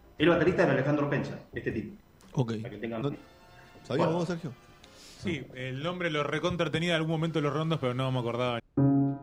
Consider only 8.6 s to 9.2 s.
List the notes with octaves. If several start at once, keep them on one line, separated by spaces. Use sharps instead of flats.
C#3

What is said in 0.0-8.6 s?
el baterista era Alejandro Pensa, este tipo. Ok. ¿Sabías vos, Sergio? Sí, el nombre lo recontra tenía en algún momento los rondos, pero no me acordaba